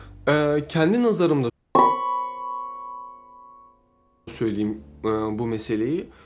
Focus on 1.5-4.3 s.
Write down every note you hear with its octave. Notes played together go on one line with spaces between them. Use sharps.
B5 C#6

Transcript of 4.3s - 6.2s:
söyleyeyim e, bu meseleyi.